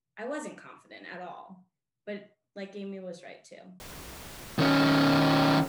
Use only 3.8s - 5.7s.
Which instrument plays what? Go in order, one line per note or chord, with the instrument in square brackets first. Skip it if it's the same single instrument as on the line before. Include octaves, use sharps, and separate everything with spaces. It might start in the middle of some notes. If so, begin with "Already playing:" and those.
[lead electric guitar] D#3 C#4